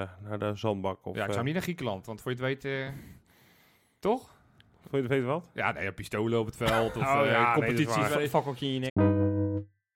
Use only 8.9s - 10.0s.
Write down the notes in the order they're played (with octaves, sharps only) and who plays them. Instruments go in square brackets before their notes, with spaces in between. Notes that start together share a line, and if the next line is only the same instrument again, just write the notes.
[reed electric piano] G2 D#4 B4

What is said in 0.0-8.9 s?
naar de zandbak. Of, ja, ik zou eh, niet naar Griekenland, want voor je het weet... eh, toch? Weet je weet wat? Ja, nee, pistolen op het veld of Oh, eh, ja, nee, fakkeltje in je nek.